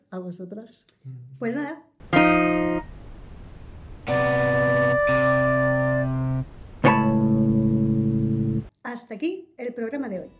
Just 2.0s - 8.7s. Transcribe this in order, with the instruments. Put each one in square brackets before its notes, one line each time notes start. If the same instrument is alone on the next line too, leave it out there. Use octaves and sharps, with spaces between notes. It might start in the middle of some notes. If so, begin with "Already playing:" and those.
[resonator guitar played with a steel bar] F3 D#4
[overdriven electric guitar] C3 B3 [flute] D5
[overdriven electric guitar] C3
[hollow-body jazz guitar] C#2 A2 B3 C#5 A5 B5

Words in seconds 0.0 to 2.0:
A vosotras. Pues nada,